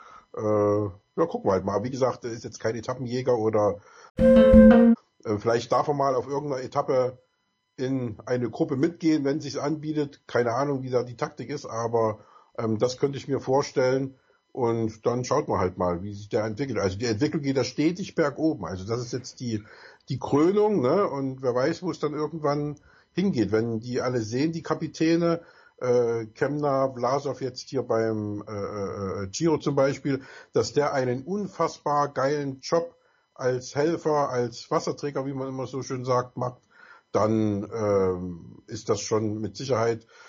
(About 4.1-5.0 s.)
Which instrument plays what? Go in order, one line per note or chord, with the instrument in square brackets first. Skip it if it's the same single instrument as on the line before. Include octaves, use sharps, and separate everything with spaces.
[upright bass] A#3 [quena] C5
[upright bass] A3
A3
A#3